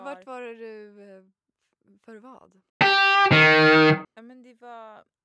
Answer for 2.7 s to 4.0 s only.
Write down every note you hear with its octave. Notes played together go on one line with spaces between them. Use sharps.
G4
D#3